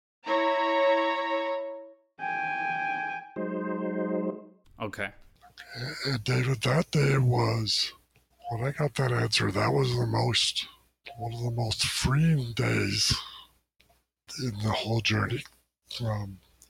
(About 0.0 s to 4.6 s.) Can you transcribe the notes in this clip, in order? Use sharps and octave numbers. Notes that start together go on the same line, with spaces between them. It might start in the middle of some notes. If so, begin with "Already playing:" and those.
E4 C#5 A#5
G5 G#5
F#3 G#3 D#4 C5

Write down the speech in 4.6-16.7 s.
Okay. And David, that day was when I got that answer. That was the most one of the most freeing days in the whole journey. Um,